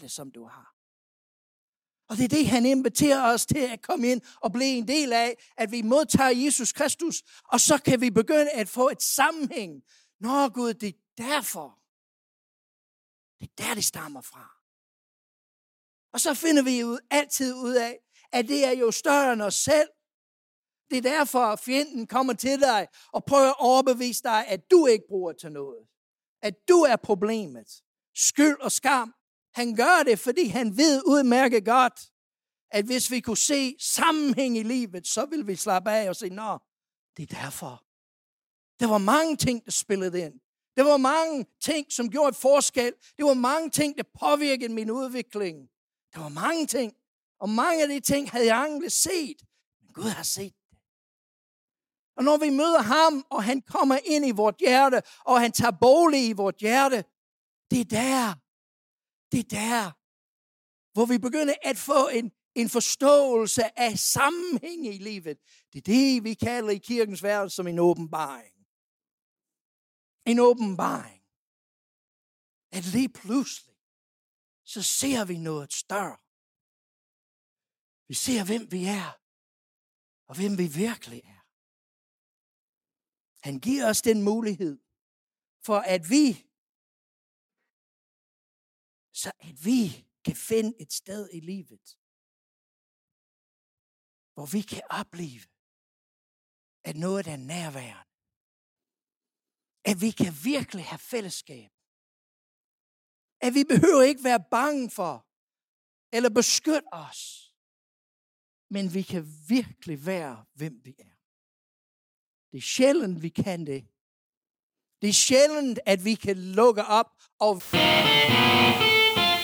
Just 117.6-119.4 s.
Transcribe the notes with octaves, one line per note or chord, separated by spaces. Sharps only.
F3 D#4
D4 A4
A#2 B3
A4
F4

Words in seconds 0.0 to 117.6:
det, som du har. Og det er det, han inviterer os til at komme ind og blive en del af, at vi modtager Jesus Kristus, og så kan vi begynde at få et sammenhæng. Nå Gud, det er derfor. Det er der, det stammer fra. Og så finder vi ud, altid ud af, at det er jo større end os selv. Det er derfor, at fjenden kommer til dig og prøver at overbevise dig, at du ikke bruger til noget. At du er problemet. Skyld og skam. Han gør det, fordi han ved udmærket godt, at hvis vi kunne se sammenhæng i livet, så ville vi slappe af og sige, nå, det er derfor. Der var mange ting, der spillede ind. Der var mange ting, som gjorde et forskel. Det var mange ting, der påvirkede min udvikling. Der var mange ting. Og mange af de ting havde jeg aldrig set. Men Gud har set det. Og når vi møder ham, og han kommer ind i vort hjerte, og han tager bolig i vort hjerte, det er der. Det er der, hvor vi begynder at få en, en forståelse af sammenhæng i livet. Det er det, vi kalder i kirkens verden som en åbenbaring. En åbenbaring. At lige pludselig, så ser vi noget større. Vi ser, hvem vi er, og hvem vi virkelig er. Han giver os den mulighed, for at vi, så at vi kan finde et sted i livet, hvor vi kan opleve, at noget er nærværende. At vi kan virkelig have fællesskab. At vi behøver ikke være bange for, eller beskytte os. Men vi kan virkelig være, hvem vi er. Det er sjældent, vi kan det. Det er sjældent, at vi kan lukke op og